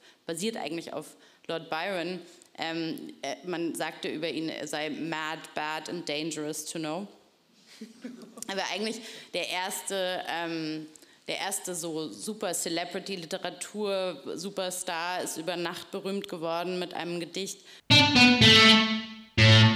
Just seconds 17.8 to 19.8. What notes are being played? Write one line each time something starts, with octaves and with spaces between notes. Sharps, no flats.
D4
B3
A3
A2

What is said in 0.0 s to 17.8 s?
basiert eigentlich auf Lord Byron. Ähm, äh, man sagte über ihn, er sei mad, bad and dangerous to know. Aber eigentlich der erste, ähm, der erste so super Celebrity-Literatur, Superstar ist über Nacht berühmt geworden mit einem Gedicht,